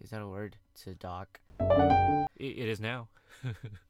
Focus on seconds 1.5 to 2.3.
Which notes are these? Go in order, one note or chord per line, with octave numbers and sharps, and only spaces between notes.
F#1 E5
D5
F#2 D3 F#5
F#1 G5
D3